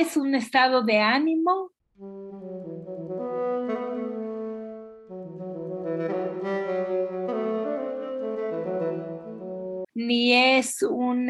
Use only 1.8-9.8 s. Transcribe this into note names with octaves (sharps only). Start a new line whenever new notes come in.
G3
G3
F#3
E3
F#3
E3
F#3
B3
A3
B3
A3
F#3
E3
F#3
E3
F#3
E3
E3
G3
F#3
G3
F#3
F#3
F#3
B3
A3
D4
C4
C4
A3
A3
E3
F#3
E3
E3
A3
F#3